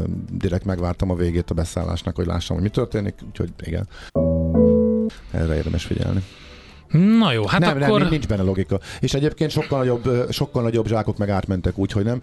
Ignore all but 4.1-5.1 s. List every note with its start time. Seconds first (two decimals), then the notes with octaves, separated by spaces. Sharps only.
4.15 E2 C#5
4.54 A3 B4